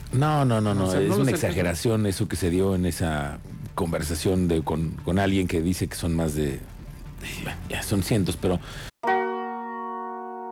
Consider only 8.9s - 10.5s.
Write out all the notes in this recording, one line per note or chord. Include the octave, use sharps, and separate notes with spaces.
A#3 F#4